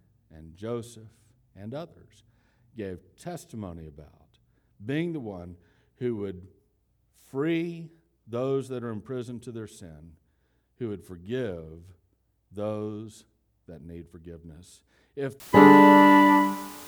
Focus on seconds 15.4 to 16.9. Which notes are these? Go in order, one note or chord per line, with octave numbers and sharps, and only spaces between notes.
D3 G3 G#3 D4 G#4 B5